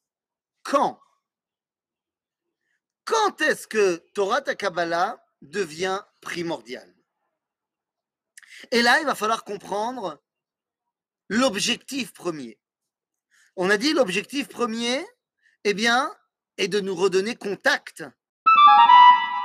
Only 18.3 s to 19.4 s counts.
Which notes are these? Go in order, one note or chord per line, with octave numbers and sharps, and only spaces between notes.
E6
D6
G#5
A#5
B5